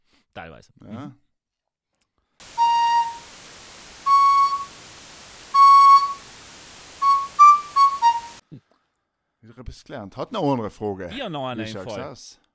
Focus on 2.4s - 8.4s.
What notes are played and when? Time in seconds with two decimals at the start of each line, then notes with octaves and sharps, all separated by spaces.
2.58 A#5
4.06 C#6
5.54 C#6
7.02 C#6
7.39 D6
7.76 C#6
8.02 A#5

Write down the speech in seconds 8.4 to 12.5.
habe es gelernt. Hat noch eine andere Frage. Ich habe noch Fall. aus?